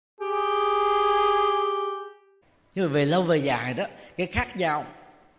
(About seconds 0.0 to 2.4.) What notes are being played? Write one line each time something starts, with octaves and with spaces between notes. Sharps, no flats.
G4 G#4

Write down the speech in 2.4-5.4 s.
Nhưng mà về lâu về dài đó cái khác nhau